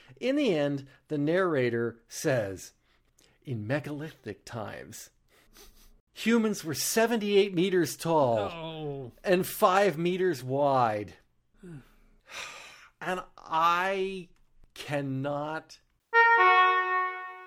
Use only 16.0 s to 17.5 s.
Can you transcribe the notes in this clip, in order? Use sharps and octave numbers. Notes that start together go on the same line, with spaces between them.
A#4
F#4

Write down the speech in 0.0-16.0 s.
In the end, the narrator says, "In megalithic times, humans were 78 meters tall." Oh, and five meters wide. And I cannot,